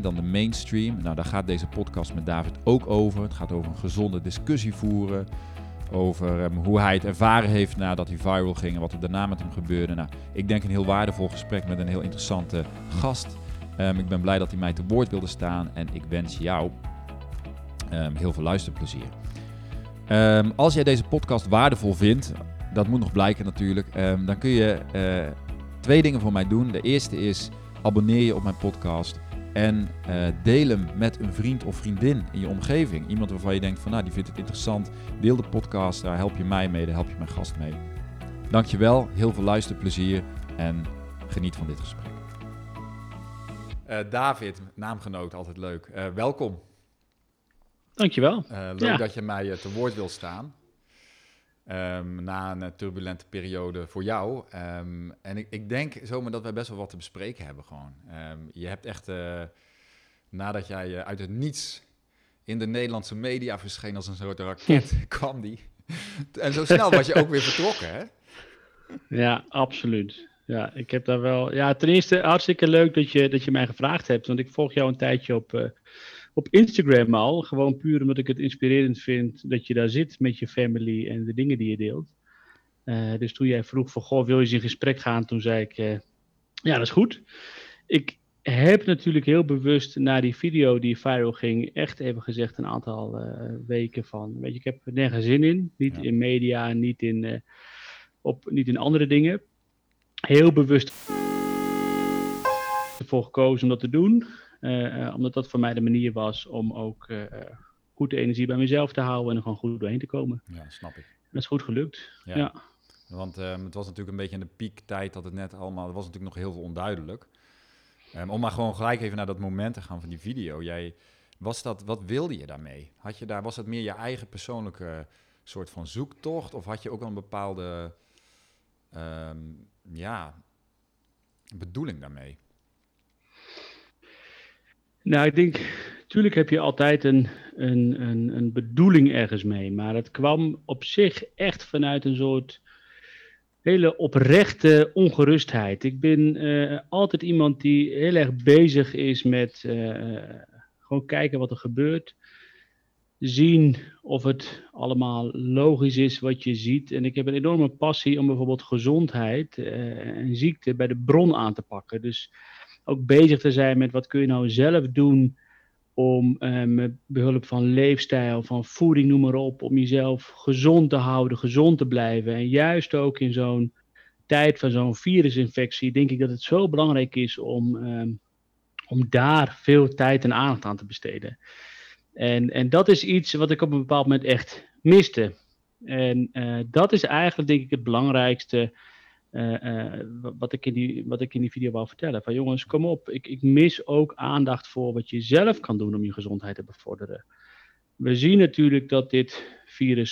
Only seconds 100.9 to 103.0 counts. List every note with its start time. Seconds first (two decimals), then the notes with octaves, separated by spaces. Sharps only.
101.09 F#1 G#4
102.45 C5 G#5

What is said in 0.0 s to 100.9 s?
dan de mainstream. Nou, daar gaat deze podcast met David ook over. Het gaat over een gezonde discussie voeren over um, hoe hij het ervaren heeft nadat hij viral ging en wat er daarna met hem gebeurde. Nou, ik denk een heel waardevol gesprek met een heel interessante gast. Um, ik ben blij dat hij mij te woord wilde staan en ik wens jou um, heel veel luisterplezier. als jij deze podcast waardevol vindt, dat moet nog blijken natuurlijk, dan kun je uh, twee dingen voor mij doen. De eerste is abonneer je op mijn podcast. En uh, deel hem met een vriend of vriendin in je omgeving. Iemand waarvan je denkt van nou die vindt het interessant. Deel de podcast, daar help je mij mee, daar help je mijn gast mee. Dankjewel, heel veel luisterplezier en geniet van dit gesprek. Uh, David, naamgenoot, altijd leuk. Uh, welkom. Dankjewel. leuk ja. dat je mij te woord wil staan. Um, na een turbulente periode voor jou. Um, en ik, ik, denk zomaar dat wij best wel wat te bespreken hebben gewoon. Um, je hebt echt, uh, nadat jij uh, uit het niets in de Nederlandse media verscheen als een soort raket, kwam die. en zo snel was je ook weer vertrokken, hè? Ja, absoluut. Ja, ik heb daar wel... Ja, ten eerste hartstikke leuk dat je, dat je mij gevraagd hebt. Want ik volg jou een tijdje op... Uh, op Instagram al. Gewoon puur omdat ik het inspirerend vind dat je daar zit met je family en de dingen die je deelt. Uh, dus toen jij vroeg van, goh, wil je eens in gesprek gaan? Toen zei ik, uh, ja, dat is goed. Ik heb natuurlijk heel bewust na die video die viral ging, echt even gezegd een aantal uh, weken van, weet je, ik heb er nergens zin in. Niet ja. in media, niet in, op, niet in andere dingen. Heel bewust